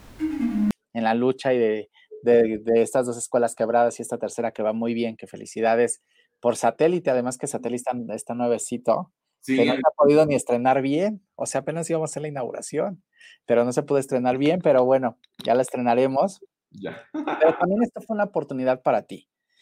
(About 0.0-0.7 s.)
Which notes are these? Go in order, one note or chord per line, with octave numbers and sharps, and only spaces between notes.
D#4
C#4
A#3
G#3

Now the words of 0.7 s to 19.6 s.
en la lucha y de, estas dos escuelas quebradas y esta tercera que va muy bien, que felicidades por satélite, además que satélite está, está nuevecito, que no se ha podido ni estrenar bien, o sea, apenas íbamos a hacer la inauguración pero no se pudo estrenar bien, pero bueno, ya la estrenaremos. Ya. Pero también esto fue una oportunidad para ti